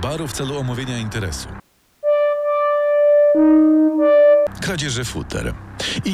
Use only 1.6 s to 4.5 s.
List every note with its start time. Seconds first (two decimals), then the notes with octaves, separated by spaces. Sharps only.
2.03 D5
2.42 D5
3.35 D#4
3.98 D5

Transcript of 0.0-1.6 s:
baru w celu omówienia interesu